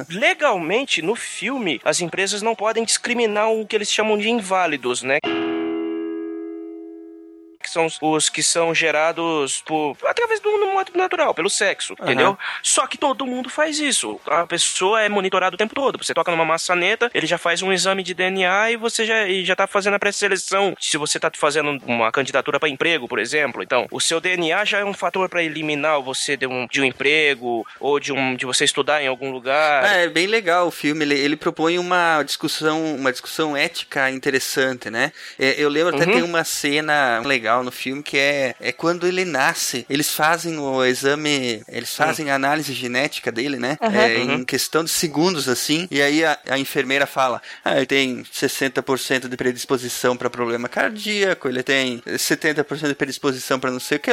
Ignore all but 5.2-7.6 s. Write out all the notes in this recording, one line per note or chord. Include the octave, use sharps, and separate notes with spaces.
E4 G#4 F5